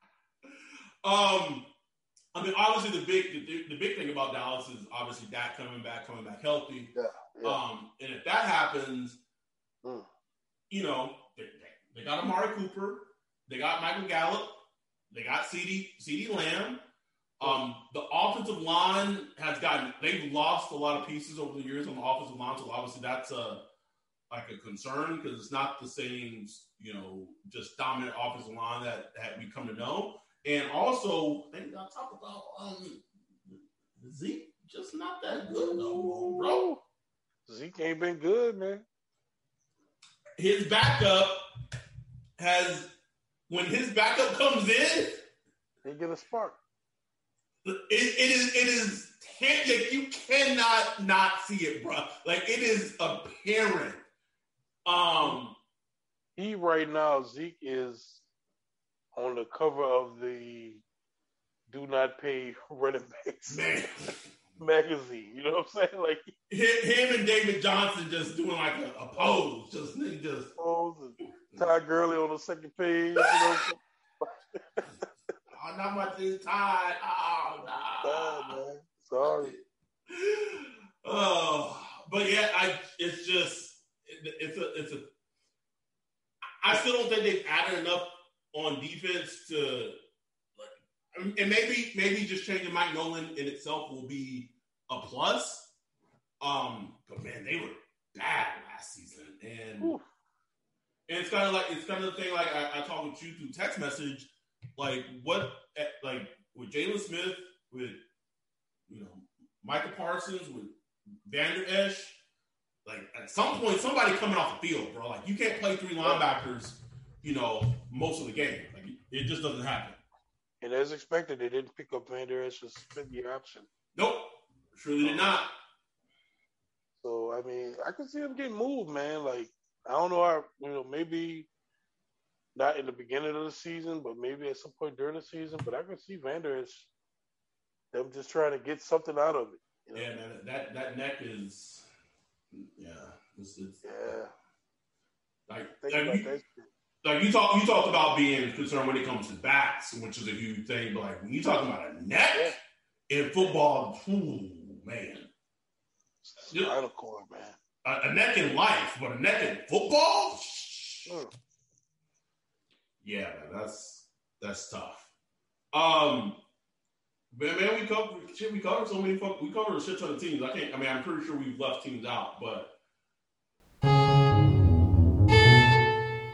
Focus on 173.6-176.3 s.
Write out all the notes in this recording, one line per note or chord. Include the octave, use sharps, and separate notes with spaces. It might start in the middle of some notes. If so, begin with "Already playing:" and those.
C#3 G#4
C#3
G#2
F#2
E2
F#2
E2
F#2
G#2
A2 A4
B2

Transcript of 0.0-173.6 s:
Um, I mean, obviously the big the, the, big thing about Dallas is obviously Dak coming back, coming back healthy. Yeah, yeah. Um, and if that happens, mm. you know, they, they, got Amari Cooper, they got Michael Gallup, they got CD CeeDee Lamb. Um, the offensive line has gotten they've lost a lot of pieces over the years on the offensive line, so obviously that's a like a concern because it's not the same, you know, just dominant offensive line that that we come to know. And also, I think I talk about um, Zeke just not that good no more, bro. Zeke ain't been good, man. His backup has when his backup comes in, they get a spark. It, it is it is like you cannot not see it, bro. Like it is apparent. He right now Zeke is on the cover of the "Do Not Pay Running Backs" magazine. You know what I'm saying? Like him and David Johnson just doing like a, a pose, just nigga, just pose. And Todd Gurley on the second page. You know? oh, not much is tied. Oh no, man. Sorry. Oh, but yeah, I. It's just it, it's a it's a. I still don't think they've added enough on defense to like, and maybe maybe just changing Mike Nolan in itself will be a plus. Um, but man, they were bad last season, and and it's kind of like it's kind of the thing. Like I, I talked with you through text message. Like what, like with Jaylon Smith, with you know Micah Parsons, with Vander Esch. Like at some point, somebody coming off the field, bro. Like you can't play three linebackers you know, most of the game. Like it just doesn't happen. And as expected, they didn't pick up Van Der Esch's fifth year option. Nope, surely did not. So I mean, I can see him getting moved, man. Like I don't know how you know maybe not in the beginning of the season, but maybe at some point during the season. But I can see Van Der Esch them just trying to get something out of it. You know? Yeah, man, that that neck is yeah, it's, it's yeah. Like, like you, like you talk, you talked about being concerned when it comes to bats, which is a huge thing. But like when you talking about a neck yeah. in football, ooh, man, spinal cord, man. A, a, neck in life, but a neck in football. Mm. Yeah, man, that's that's tough. Um, man, man, we covered shit. We covered so many. Fuck, we covered a shit ton of teams. I can't. I mean, I'm pretty sure we've left teams out, but